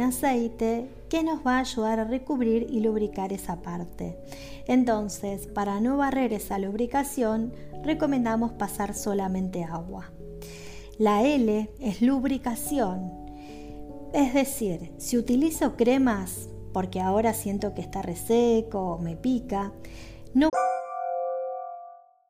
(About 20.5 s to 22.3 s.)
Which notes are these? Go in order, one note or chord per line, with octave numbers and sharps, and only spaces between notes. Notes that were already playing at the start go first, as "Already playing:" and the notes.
C5 F5 F#5 D6